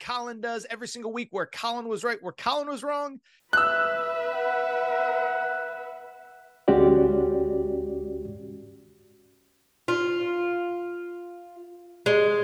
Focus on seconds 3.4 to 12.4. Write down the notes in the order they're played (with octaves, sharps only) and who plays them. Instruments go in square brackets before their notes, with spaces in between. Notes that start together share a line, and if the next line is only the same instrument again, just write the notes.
[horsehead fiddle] B4 E5 [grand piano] E6 F#6
[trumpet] F#5
[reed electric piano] D2 G#3 C#4 F#4 G4 D5
[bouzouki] F4
G#3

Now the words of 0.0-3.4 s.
Colin does every single week where Colin was right, where Colin was wrong.